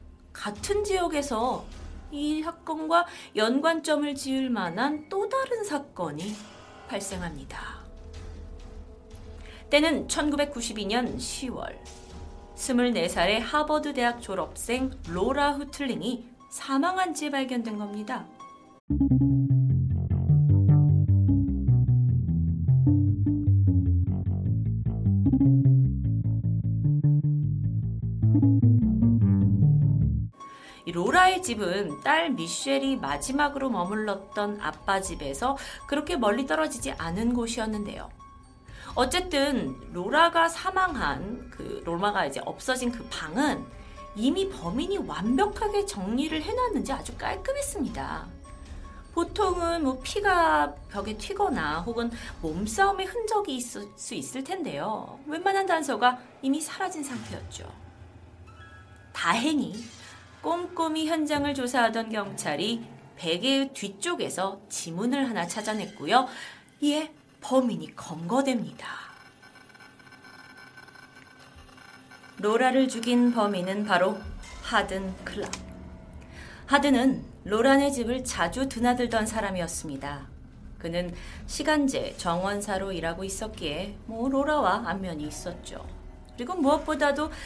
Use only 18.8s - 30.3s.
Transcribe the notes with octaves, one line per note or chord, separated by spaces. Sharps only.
C#2 D4
C#4
C3 C4
C#4
C3
C3
F1
F1
F1
D3
G2
D3
G2
G2
C2 C#4
C2
B2
B2
F1
E2
F1
C3
G2 D4
G#1
G#1 D4
G2
F2 C#4
F2
F#1
F#1
A1
A1
A1
G2
C2 C#4
C4
C3 C#4
C3
C2
A1
A1
A1
A1
D3
D3
D3
G#1
A1
A1
A1
A2
D4
A2 C#4
A2 B3
B1 A3
A2 A#3
G2
A1
D3
A1
C#2